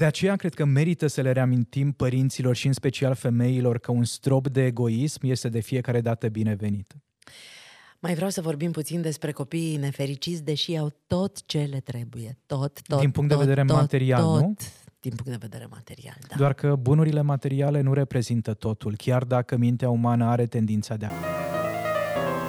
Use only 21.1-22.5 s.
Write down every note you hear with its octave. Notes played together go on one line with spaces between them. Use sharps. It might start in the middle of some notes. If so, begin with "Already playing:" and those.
Already playing: F2 C#3 E3 F5
D#5
D5
A2 E3 D#5
E5
F5
D#5
D5
D5
E2 C3 E3 C#5
C5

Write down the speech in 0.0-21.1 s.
De aceea cred că merită să le reamintim părinților și în special femeilor că un strop de egoism este de fiecare dată binevenit. Mai vreau să vorbim puțin despre copiii nefericiți, deși au tot ce le trebuie. Tot, tot, Din punct tot, de vedere tot, material, tot, nu? Din punct de vedere material. Da. Doar că bunurile materiale nu reprezintă totul, chiar dacă mintea umană are tendința de a